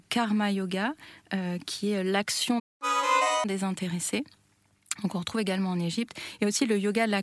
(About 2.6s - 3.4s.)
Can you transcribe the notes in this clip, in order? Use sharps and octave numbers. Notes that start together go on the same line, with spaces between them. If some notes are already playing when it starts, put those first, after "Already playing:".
C#4 B4 D#6
D4 B4 C5
D#5 F#5 B5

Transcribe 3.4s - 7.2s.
désintéressée. Donc on retrouve également en Égypte. Et aussi le yoga de la